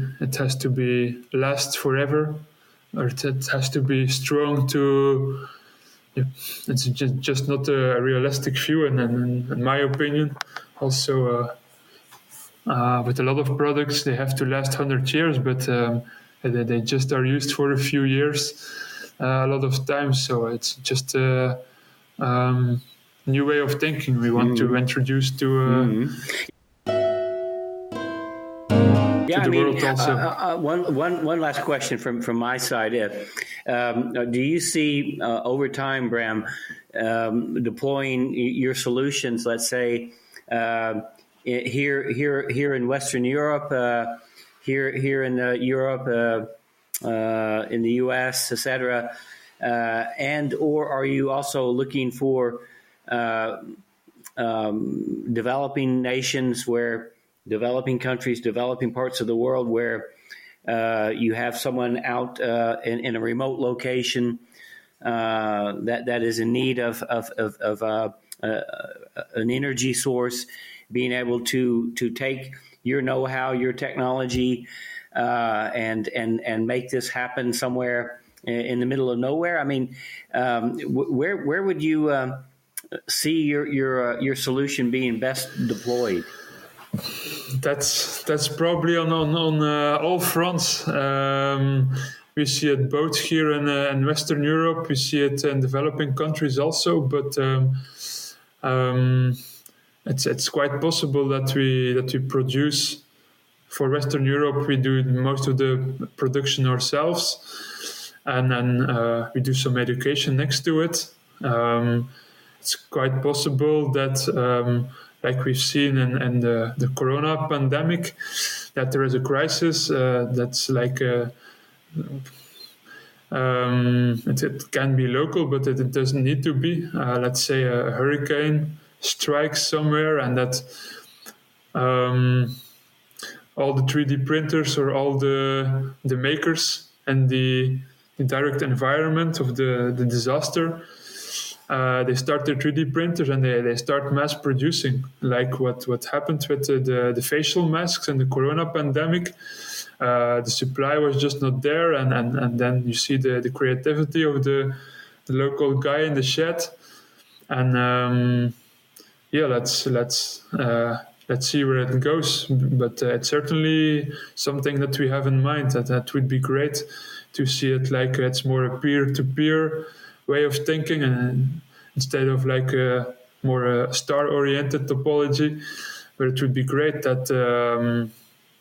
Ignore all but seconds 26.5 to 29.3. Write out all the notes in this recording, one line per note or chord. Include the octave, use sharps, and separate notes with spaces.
F#4 E5
E4 C5
G#2 C3 G#3 A#3 C#4 D#4
C4 D4 D#4